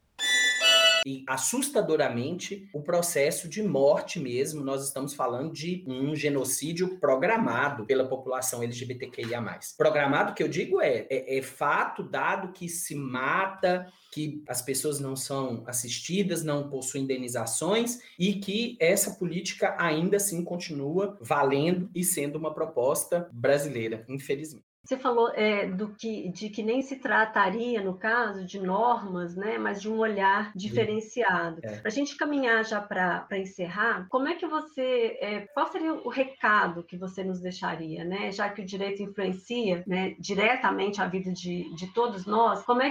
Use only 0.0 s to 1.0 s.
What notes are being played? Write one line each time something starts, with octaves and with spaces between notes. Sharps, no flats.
A6 B6
E5 F#6